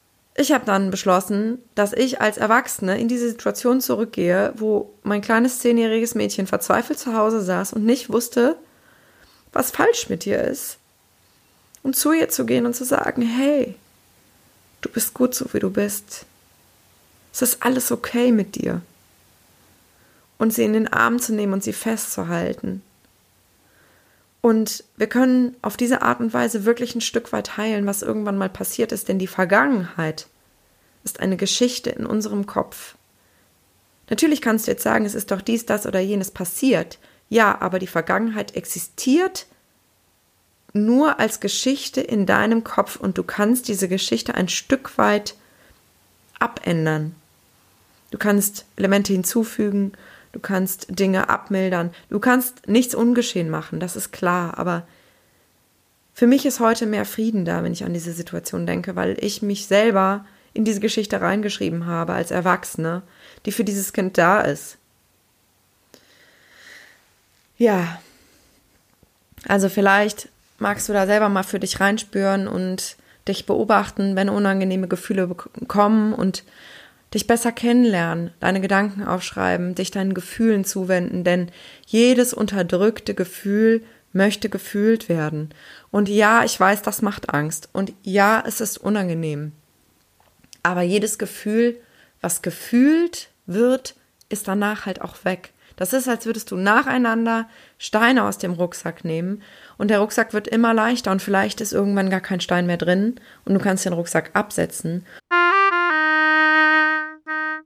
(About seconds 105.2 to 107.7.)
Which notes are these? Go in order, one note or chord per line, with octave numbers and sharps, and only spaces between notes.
F4
G4
F4
D#4
D#4